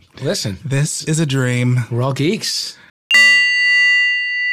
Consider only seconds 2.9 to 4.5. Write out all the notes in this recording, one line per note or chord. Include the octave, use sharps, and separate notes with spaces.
B6 F7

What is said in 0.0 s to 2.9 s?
Listen, This is a dream. we're all geeks.